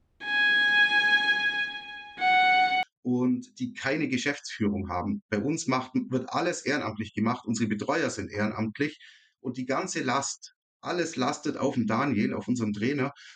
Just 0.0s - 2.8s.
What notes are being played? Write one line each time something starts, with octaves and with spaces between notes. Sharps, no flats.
G#5
F#5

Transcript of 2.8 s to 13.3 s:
und die keine Geschäftsführung haben. Bei uns macht, wird alles ehrenamtlich gemacht. Unsere Betreuer sind ehrenamtlich und die ganze Last, alles lastet auf dem Daniel, auf unserem Trainer.